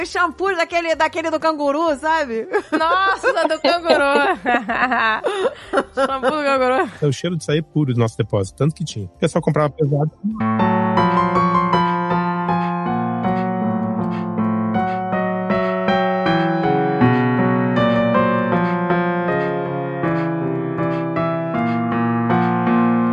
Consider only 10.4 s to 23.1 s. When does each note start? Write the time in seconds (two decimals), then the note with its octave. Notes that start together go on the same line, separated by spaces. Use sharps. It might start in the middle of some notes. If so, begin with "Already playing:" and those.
Already playing: A2 C#6
10.59 F#3 A5
10.97 F3 B5
11.17 C6
11.35 F3 C#6
11.54 C6
11.73 F3 B5
12.10 F3 A5
12.48 F3 G#5
12.86 A#2 F#5
13.23 F#3 F#5
13.62 A2
13.99 F3
14.38 A2
14.74 F#3 F#5
15.12 F#3 D#5
15.50 F#3 E5
15.88 F#3 G5
16.26 E3 G5
16.63 C#3 F#5
17.01 B2
17.39 F#3
17.76 A#2 D5
17.96 D5
18.14 F#3 C5
18.52 F3
18.90 F3
19.28 C#3 D#5
19.66 C#3
20.03 E3 D5
20.41 C3
20.78 E3 D5
21.16 E3 E5
21.54 A#2 F5
21.92 A#2
22.30 F3 F#5
22.67 A#2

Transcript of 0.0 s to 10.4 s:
Os shampoos daquele, daquele do canguru, sabe? Nossa, do canguru. Shampoo do canguru. o cheiro de sair puro do nosso depósito, tanto que tinha. O pessoal comprava pesado.